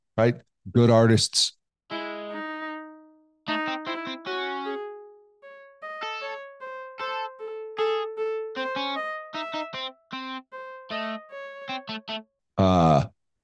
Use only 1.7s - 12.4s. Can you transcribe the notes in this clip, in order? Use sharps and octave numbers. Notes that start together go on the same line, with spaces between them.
G#3 E4
D#4
A3 D#4
C4
C4 E4
C4
C#4 F#4
G#4
C#5
D#5
A4
C#5
C5
A4 C5
A4
G#4 A4
A4
C4 C5
C#4
D#5
D#4 E5
D#4
C4
C4
C5
A3 D#5
C#5
C4
A3
A3